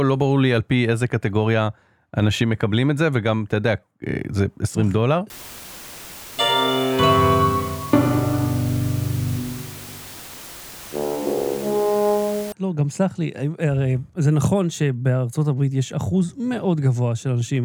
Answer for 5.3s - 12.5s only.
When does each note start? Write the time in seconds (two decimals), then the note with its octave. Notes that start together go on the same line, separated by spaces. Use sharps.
6.39 C3 A#4 D5 F5
6.99 F2 G#2 D3 B4 E5 C#6
7.93 G1 B2 D4
10.93 D2
11.24 C#2
11.63 G#3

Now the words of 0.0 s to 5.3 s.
לא ברור לי על פי איזה קטגוריה אנשים מקבלים את זה וגם אתה יודע אה, זה 20 דולר.